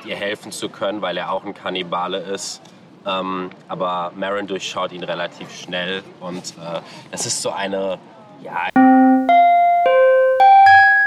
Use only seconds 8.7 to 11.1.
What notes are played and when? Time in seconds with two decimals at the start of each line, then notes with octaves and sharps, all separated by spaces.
8.76 C4
9.29 F5
9.86 C5
10.40 G5
10.66 G#6